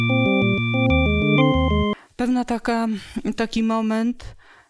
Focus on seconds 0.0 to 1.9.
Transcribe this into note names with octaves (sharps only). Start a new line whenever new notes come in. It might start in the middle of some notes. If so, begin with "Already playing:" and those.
Already playing: A#2 D6
C4
G3
A#2
A#2
C4
D#2 D6
G#3
D3
C4 C6
D#2
G#3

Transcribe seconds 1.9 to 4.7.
pewna taka, taki moment